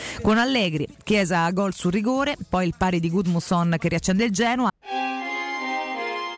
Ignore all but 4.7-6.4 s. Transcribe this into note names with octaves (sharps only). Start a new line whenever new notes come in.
C4 G4 G#5
C#4 F4 G#4 C6
C4 D#4 G4
A#3 F4 G#4 C6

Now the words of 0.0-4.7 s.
con Allegri, Chiesa gol sul rigore, poi il pari di Gudmusson che riaccende il Genoa,